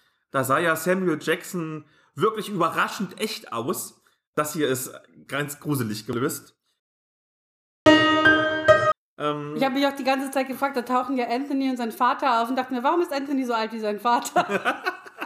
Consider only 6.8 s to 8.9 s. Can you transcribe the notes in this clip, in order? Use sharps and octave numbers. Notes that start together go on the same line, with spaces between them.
D#4
G6
D#5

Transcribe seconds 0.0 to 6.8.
da sah ja Samuel Jackson wirklich überraschend echt aus. Das hier ist ganz gruselig gelöst.